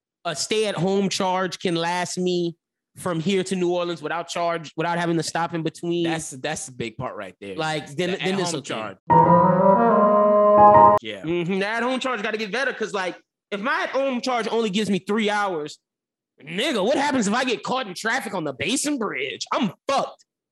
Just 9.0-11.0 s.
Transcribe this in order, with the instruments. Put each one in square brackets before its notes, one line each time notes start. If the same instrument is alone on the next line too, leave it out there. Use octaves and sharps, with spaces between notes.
[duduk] E3 [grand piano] A#5
[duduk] F3 [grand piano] B5
[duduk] F#3
G3
A#3
G#3
[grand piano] G#5
A#5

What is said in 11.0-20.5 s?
Yeah. Mhm, The at-home charge got to get better because, like, if my at-home charge only gives me three hours, nigga, what happens if I get caught in traffic on the Basin Bridge? I'm fucked.